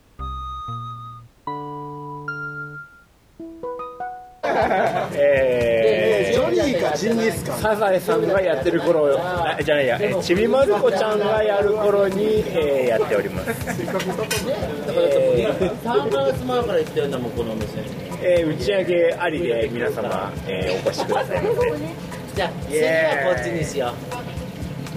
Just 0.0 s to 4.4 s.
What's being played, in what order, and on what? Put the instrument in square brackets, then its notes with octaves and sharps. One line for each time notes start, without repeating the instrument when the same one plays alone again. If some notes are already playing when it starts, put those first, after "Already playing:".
[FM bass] C2 [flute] D#6
[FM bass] A#2
[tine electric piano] D3 [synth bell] B5
[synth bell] F6
[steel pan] E4
B4
D#6
F#5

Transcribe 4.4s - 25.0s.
えジョニーかジンギスカ。サザエさんがやってる頃あじゃないやちびまる子ちゃんがやる頃に、えーやっております、えー3ヶ月前から行ってるんだもんこのお店に えー打ち上げありで皆様、えーお越しくださいじゃあ次はこっちにしよう。